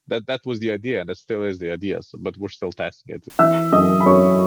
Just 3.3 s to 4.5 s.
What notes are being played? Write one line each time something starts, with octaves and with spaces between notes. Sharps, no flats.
E3 E5 E6
F#2 D#5 D#6
B5
F#2 C#5 C#6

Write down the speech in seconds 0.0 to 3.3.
That that was the idea. and That still is the idea. So, but we're still testing it.